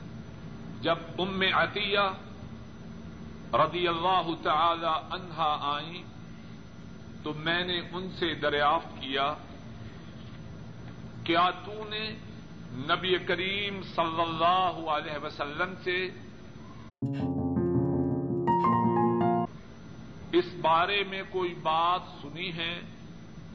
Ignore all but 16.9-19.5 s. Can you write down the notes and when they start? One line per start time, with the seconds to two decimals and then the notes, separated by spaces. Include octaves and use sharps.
17.02 C#3
17.19 F2
17.38 F2
17.56 F3
17.75 C#3
17.93 F2
18.11 F2
18.29 F3
18.47 F3 A#5
18.64 A#2 C6
18.72 A#5
18.84 F3
18.96 G#5
19.02 A#2
19.21 F3 F5